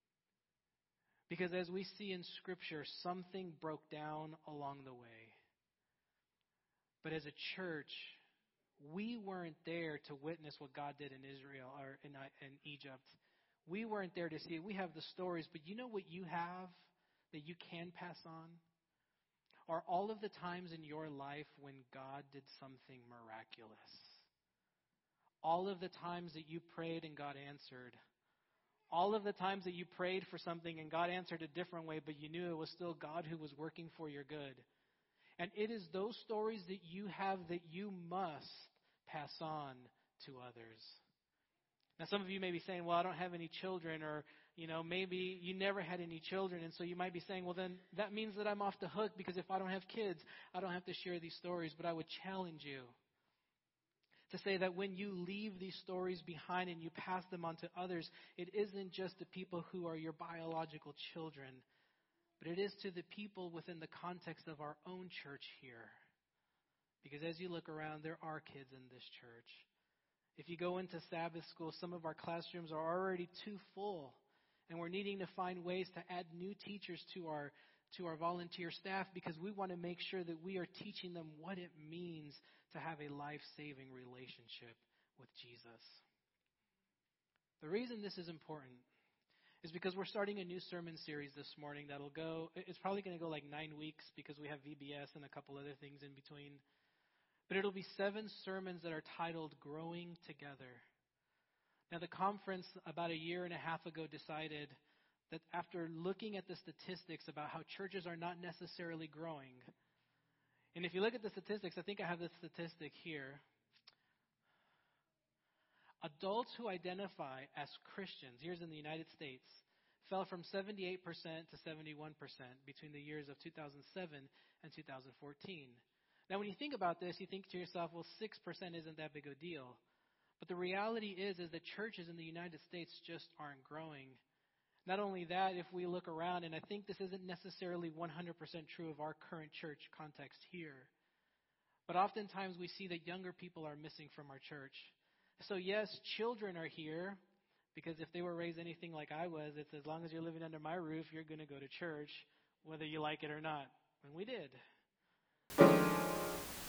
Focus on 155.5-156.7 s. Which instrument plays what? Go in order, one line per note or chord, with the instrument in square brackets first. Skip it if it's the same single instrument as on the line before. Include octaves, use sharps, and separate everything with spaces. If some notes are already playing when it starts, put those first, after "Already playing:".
[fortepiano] D#3 F3 G#3 A3 C#4 D4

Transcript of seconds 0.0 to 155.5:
Because as we see in Scripture, something broke down along the way. But as a church, we weren't there to witness what God did in Israel or in, uh, in Egypt. We weren't there to see it. We have the stories, but you know what you have that you can pass on? are all of the times in your life when God did something miraculous. All of the times that you prayed and God answered. All of the times that you prayed for something and God answered a different way, but you knew it was still God who was working for your good. And it is those stories that you have that you must pass on to others. Now, some of you may be saying, well, I don't have any children, or, you know, maybe you never had any children, and so you might be saying, well, then that means that I'm off the hook because if I don't have kids, I don't have to share these stories. But I would challenge you to say that when you leave these stories behind and you pass them on to others, it isn't just the people who are your biological children, but it is to the people within the context of our own church here. Because as you look around, there are kids in this church. If you go into Sabbath school, some of our classrooms are already too full, and we're needing to find ways to add new teachers to our to our volunteer staff because we want to make sure that we are teaching them what it means to have a life-saving relationship with Jesus. The reason this is important is because we're starting a new sermon series this morning that'll go it's probably going to go like 9 weeks because we have VBS and a couple other things in between. But it'll be seven sermons that are titled Growing Together. Now, the conference about a year and a half ago decided that after looking at the statistics about how churches are not necessarily growing, and if you look at the statistics, I think I have the statistic here. Adults who identify as Christians, here's in the United States, fell from 78% to 71% between the years of 2007 and 2014. Now, when you think about this, you think to yourself, well, 6% isn't that big a deal. But the reality is, is that churches in the United States just aren't growing. Not only that, if we look around, and I think this isn't necessarily 100% true of our current church context here, but oftentimes we see that younger people are missing from our church. So, yes, children are here because if they were raised anything like I was, it's as long as you're living under my roof, you're going to go to church, whether you like it or not. And we did.